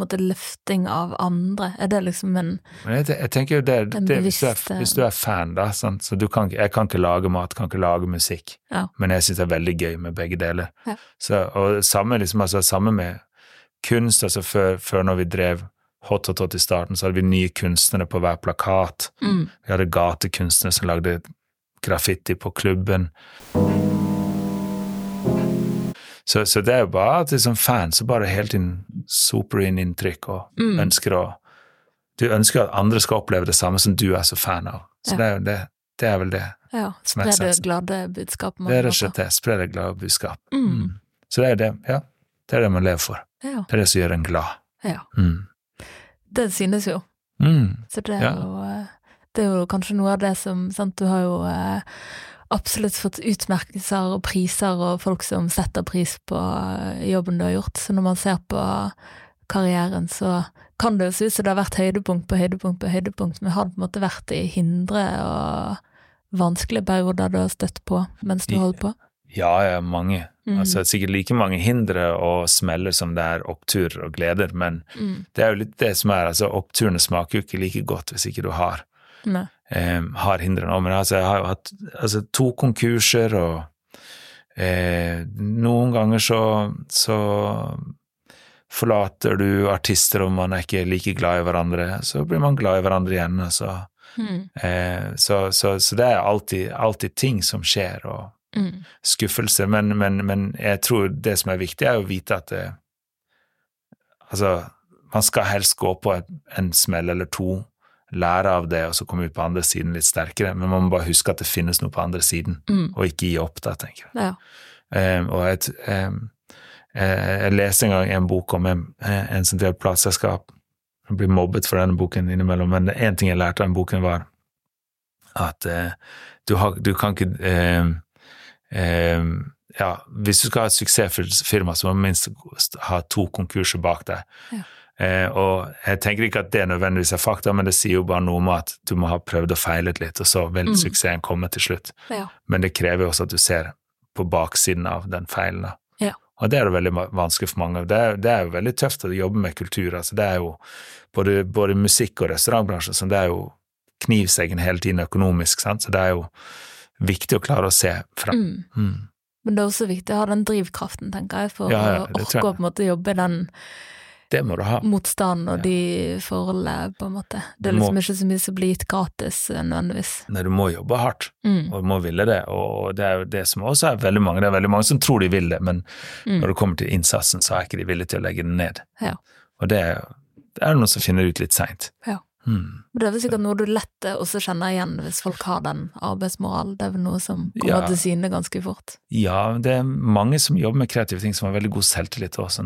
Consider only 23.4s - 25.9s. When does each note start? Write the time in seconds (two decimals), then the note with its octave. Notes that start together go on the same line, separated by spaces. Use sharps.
23.55 G2 D#3 G#3 B3
25.25 C3 F3 G#3